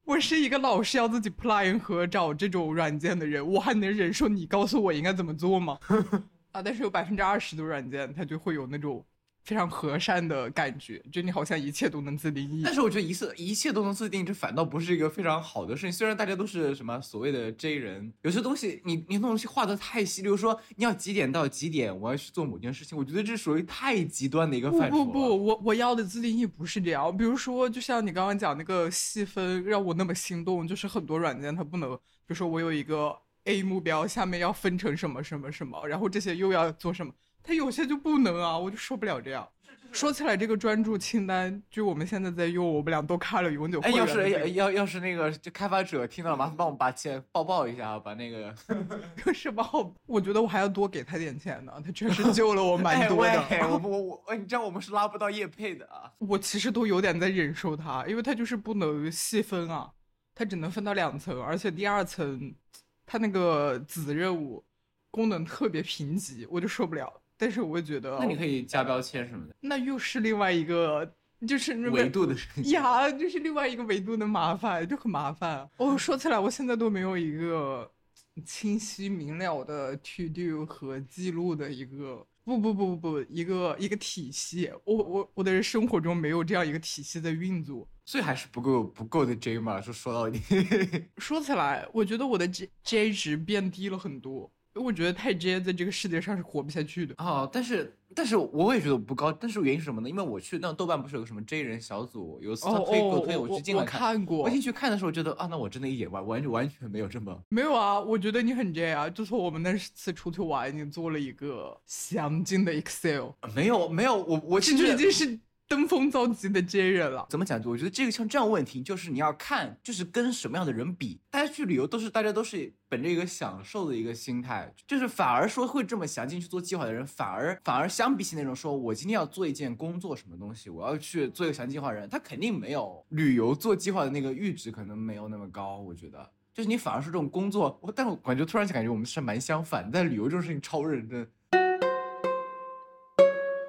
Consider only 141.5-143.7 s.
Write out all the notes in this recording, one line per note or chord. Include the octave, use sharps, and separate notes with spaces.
F#4
C5
C5
C#5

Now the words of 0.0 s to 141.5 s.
我是一个老是要自己 plan 和找这种软件的人，我还能忍受你告诉我应该怎么做吗？啊，但是有百分之二十的软件，它就会有那种非常和善的感觉，就你好像一切都能自定义但。是我觉得一切一切都能自定义，这反倒不是一个非常好的事情。虽然大家都是什么所谓的 J 人，有些东西你你那东西画的太细，比如说你要几点到几点我要去做某件事情，我觉得这属于太极端的一个不范畴不。不不，我我要的自定义不是这样。比如说，就像你刚刚讲那个细分，让我那么心动，就是很多软件它不能，比如说我有一个 A 目标，下面要分成什么什么什么，然后这些又要做什么，它有些就不能啊，我就受不了这样。说起来，这个专注清单，就我们现在在用，我们俩都开了永久会哎，员要是。要要是那个这开发者听到了，麻烦帮我把钱报报一下，把那个是吧？我觉得我还要多给他点钱呢，他确实救了我蛮多的。我我我，哎你知道我们是拉不到叶配的啊。我其实都有点在忍受他，因为他就是不能细分啊，他只能分到两层，而且第二层他那个子任务功能特别贫瘠，我就受不了。但是我觉得，那你可以加标签什么的，那又是另外一个，就是那个维度的事情。呀，就是另外一个维度的麻烦，就很麻烦。哦，说起来，我现在都没有一个 清晰明了的 to do 和记录的一个。不不不不不，一个一个体系，我我我的生活中没有这样一个体系在运作。所以还是不够不够的 J 嘛，说说到底，说起来，我觉得我的 J J 值变低了很多，我觉得太 J 在这个世界上是活不下去的。哦，但是但是我也觉得我不高，但是原因是什么呢？因为我去那豆瓣不是有个什么 J 人小组，有一次他哦推给我推，哦，我去进来我看过我，进去看的时候觉得啊，那我真的一点完完全完全没有这么没有啊？我觉得你很 J 啊！就是我们那次出去玩，你做了一个详尽的 Excel，没有没有我我进去已经是登峰造极的 J 人了。怎么讲？我觉得这个像这样问题，就是你要看，就是跟什么样的人比。大家去旅游都是大家都是本着一个享受的一个心态，就是反而说会这么详尽去做计划的人，反而 反而相比起那种说我今天要做一件工作什么东西，我要去做一个详细计划的人，他肯定没有旅游做计划的那个阈值可能没有那么高。我觉得，就是你反而是这种工作，我但我感觉突然间感觉我们是蛮相反，在旅游这种事情超认真。